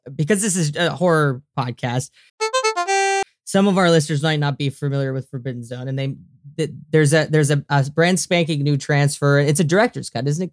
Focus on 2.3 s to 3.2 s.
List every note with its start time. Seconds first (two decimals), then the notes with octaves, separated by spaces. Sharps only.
2.41 A4
2.53 C5
2.64 A4
2.77 F4
2.87 G4